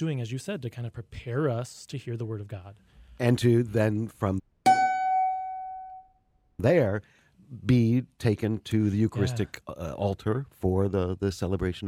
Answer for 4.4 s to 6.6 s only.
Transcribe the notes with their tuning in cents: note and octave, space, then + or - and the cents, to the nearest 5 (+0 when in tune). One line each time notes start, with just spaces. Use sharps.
F#5 +30